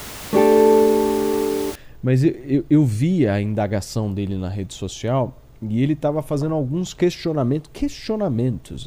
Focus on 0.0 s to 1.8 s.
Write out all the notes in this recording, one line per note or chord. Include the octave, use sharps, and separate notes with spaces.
A3 D4 G4 A4